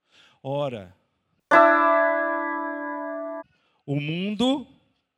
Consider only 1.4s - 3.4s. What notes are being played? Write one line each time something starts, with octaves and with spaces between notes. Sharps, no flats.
D4 E4 E6